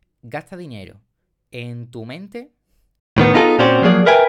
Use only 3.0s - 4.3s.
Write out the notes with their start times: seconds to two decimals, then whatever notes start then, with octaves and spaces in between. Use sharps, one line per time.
3.18 A2 D#3 B3
3.34 B3 D#4 F4 G#4 A4
3.59 A#2 C4 C#4 F#4 C5 D5
3.82 F3 F#3 A#3 G#4 D5
4.06 A#4 B4 E5 G5 G#5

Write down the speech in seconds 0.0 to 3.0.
gasta dinero en tu mente